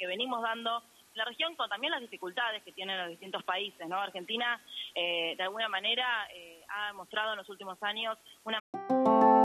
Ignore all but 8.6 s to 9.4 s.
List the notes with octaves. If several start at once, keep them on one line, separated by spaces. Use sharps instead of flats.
G4
C4
A3
A4